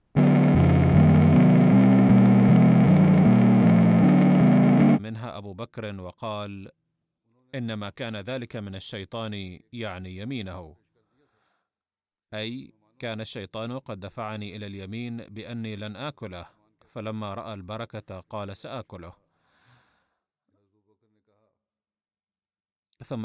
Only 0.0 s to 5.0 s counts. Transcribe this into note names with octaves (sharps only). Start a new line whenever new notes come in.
D3 F#3 B3
F2 C#3 F3
F#2 D#3 G3 A#3
C3 D#3 F#3 B3
B2 G3 C4
B2 G3 A#3
C3 F3 G#3 B3
G2 D#3 F#3
B2 G3 A#3
A#2 F3 A3
D3 F#3 B3 D4
C#3 E3 G3 B3
D3 G3 A#3 D4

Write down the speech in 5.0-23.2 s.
منها أبو بكر وقال إنما كان ذلك من الشيطان يعني يمينه. أي كان الشيطان قد دفعني إلى اليمين بأني لن آكله فلما رأى البركة قال سآكله. ثم